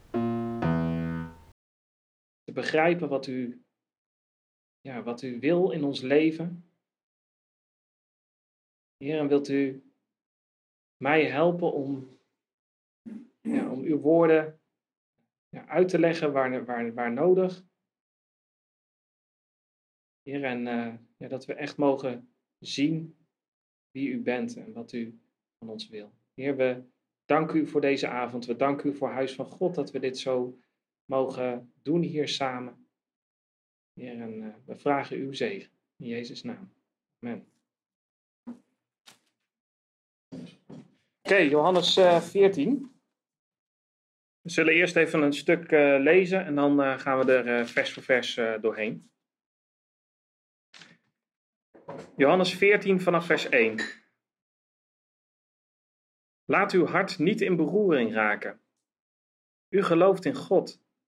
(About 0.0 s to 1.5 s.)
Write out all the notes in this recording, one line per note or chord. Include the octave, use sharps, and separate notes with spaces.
A#2
E2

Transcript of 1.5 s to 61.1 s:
Te begrijpen wat u, ja, wat u wil in ons leven. Heer, en wilt u mij helpen om, ja, om uw woorden ja, uit te leggen waar, waar, waar nodig. Heer, en uh, ja, dat we echt mogen zien wie u bent en wat u van ons wil. Heer, we danken u voor deze avond. We danken u voor Huis van God dat we dit zo mogen doen hier samen. Heer, en uh, we vragen uw zegen. In Jezus' naam. Amen. Oké, Johannes uh, 14. We zullen eerst even een stuk lezen en dan gaan we er vers voor vers doorheen. Johannes 14 vanaf vers 1. Laat uw hart niet in beroering raken. U gelooft in God,